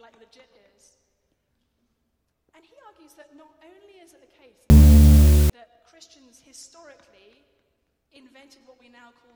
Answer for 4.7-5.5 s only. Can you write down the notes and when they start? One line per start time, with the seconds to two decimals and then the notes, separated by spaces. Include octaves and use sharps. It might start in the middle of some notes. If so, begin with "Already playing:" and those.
Already playing: D2